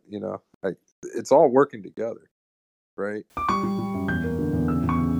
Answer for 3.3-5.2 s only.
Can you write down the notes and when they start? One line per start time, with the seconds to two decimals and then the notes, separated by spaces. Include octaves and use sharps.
3.37 D6
3.49 G3 C#6
3.63 G3
3.78 G3
3.94 F#2
4.08 E2 G6
4.24 A#3
4.38 D3
4.53 E2
4.68 C#3 E6
4.83 E2
4.89 C#6
4.98 C#3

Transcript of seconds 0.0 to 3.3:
You know, like it's all working together, right?